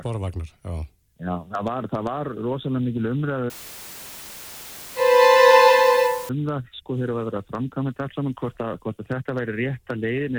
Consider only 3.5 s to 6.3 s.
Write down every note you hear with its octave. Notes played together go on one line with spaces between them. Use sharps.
B4 C5 A5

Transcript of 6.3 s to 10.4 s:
um það, sko, þegar það var að framkvæmja þetta alls saman, hvort að, hvort að þetta væri rétta leiðin